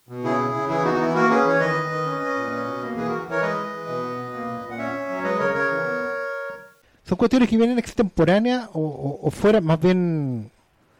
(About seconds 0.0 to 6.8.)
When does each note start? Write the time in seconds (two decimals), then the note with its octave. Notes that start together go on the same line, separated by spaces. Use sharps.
0.09 B2
0.24 C#3 E4 G#4
0.39 C#3
0.54 C#3
0.69 E3 E4 G#4
0.84 B3 D#4 F#4
0.94 F#4
1.00 E3 E4
1.15 A#3 F#4 A#4
1.29 C#4 G#4 B4
1.45 E3 C#5
1.60 D#3 B4 D#5
1.75 D#3
1.91 D#3
2.06 C#4
2.21 C#4
2.36 A#2
2.51 C#4
2.66 B2
2.81 A#3
2.96 E3 G#4 B4
3.08 E3 F#4 A#4
3.27 E3 A#4 C#5
3.42 G#3 B4 D#5
3.58 G#3
3.73 E3
3.88 B2
4.03 B3
4.17 B2
4.33 A#3
4.48 A#2
4.63 A#2
4.71 F#5
4.78 C#4 C#5 E5
4.93 C#4
5.09 F#3
5.17 C#5
5.23 G#3 B4 D#5
5.39 C#3 A#4 C#5
5.54 C#3 A#4 C#5
5.70 E3
5.85 B3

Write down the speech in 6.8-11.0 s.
Son cuestiones que vienen extemporáneas o, o- o fuera, más bien,